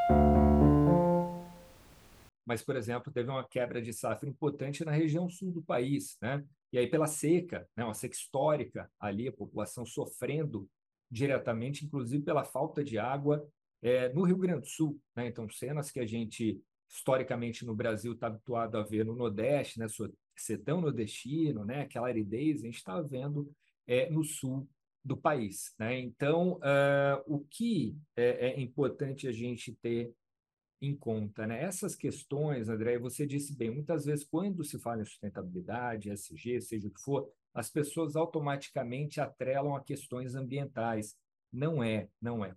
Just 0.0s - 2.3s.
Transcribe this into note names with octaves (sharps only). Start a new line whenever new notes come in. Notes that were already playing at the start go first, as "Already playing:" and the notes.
Already playing: F5
D2
D2
D3
F3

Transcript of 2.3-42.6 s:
mas, por exemplo, teve uma quebra de safra importante na região sul do país, né? E aí, pela seca, né, uma seca histórica ali, a população sofrendo diretamente, inclusive pela falta de água é, no Rio Grande do Sul. Né? Então, cenas que a gente, historicamente, no Brasil está habituado a ver no Nordeste, né? sertão nordestino, né? aquela aridez, a gente está vendo é, no sul do país. Né? Então, uh, o que é, é importante a gente ter em conta. Né? Essas questões, André, você disse bem, muitas vezes quando se fala em sustentabilidade, SG, seja o que for, as pessoas automaticamente atrelam a questões ambientais. Não é, não é.